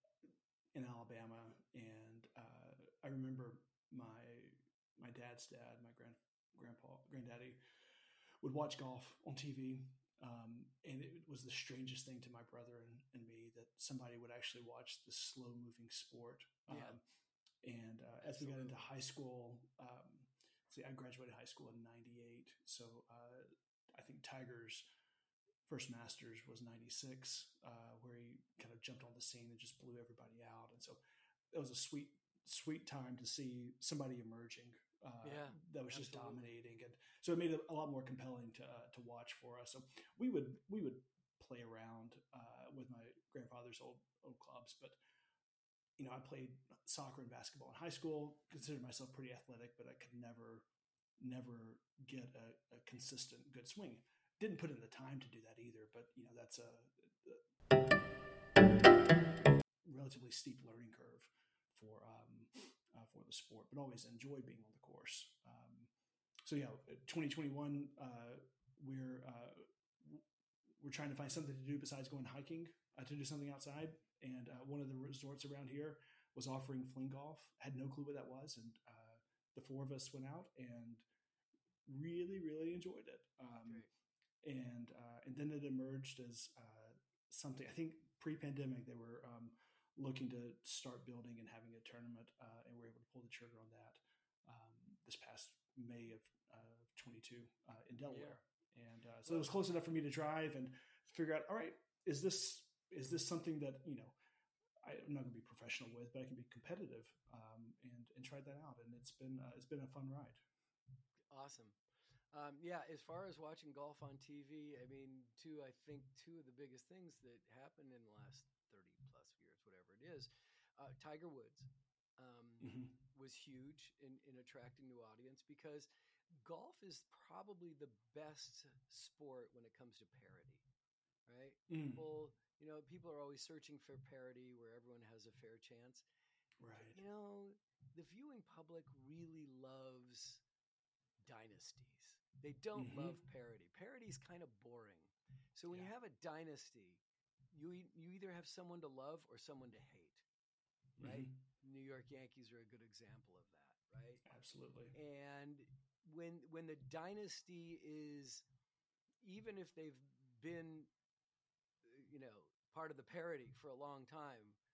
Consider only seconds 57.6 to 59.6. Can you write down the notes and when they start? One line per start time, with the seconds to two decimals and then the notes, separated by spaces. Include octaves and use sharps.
57.71 C3
57.91 D5
58.56 B1 A2 G3 D4
58.84 B3 D4 F4 G4 D#5 E5
59.10 E3
59.46 C#2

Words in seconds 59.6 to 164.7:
relatively steep learning curve for um, uh, for the sport. But always enjoyed being on the course. Um, so yeah, 2021, uh, we're uh, we're trying to find something to do besides going hiking uh, to do something outside. And uh, one of the resorts around here was offering fling golf. Had no clue what that was, and uh, the four of us went out and really, really enjoyed it. Um. And uh, and then it emerged as uh, something. I think pre-pandemic they were um, looking to start building and having a tournament, uh, and we were able to pull the trigger on that um, this past May of uh, 22 uh, in Delaware. And uh, so it was close enough for me to drive and figure out. All right, is this is this something that you know I, I'm not going to be professional with, but I can be competitive um, and and try that out. And it's been uh, it's been a fun ride. Awesome. Um, yeah, as far as watching golf on TV, I mean, two, I think two of the biggest things that happened in the last 30 plus years, whatever it is, uh, Tiger Woods um, Mm-hmm. was huge in, in attracting new audience because golf is probably the best sport when it comes to parity, right? Mm, People, you know, people are always searching for parity where everyone has a fair chance. right. You know, the viewing public really loves dynasties. They don't Mhm. love parity. Parity is kind of boring. So when you have a dynasty, you you either have someone to love or someone to hate. Right? Mhm. New York Yankees are a good example of that, right? Absolutely. And when when the dynasty is even if they've been uh, you know part of the parity for a long time